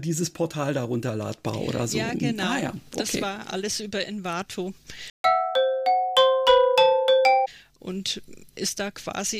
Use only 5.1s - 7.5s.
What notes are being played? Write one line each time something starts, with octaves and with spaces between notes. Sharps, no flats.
E5 F#5 E6
C5
F#5
C5 C6
B4 C5 B5
C5 A5
C5
G5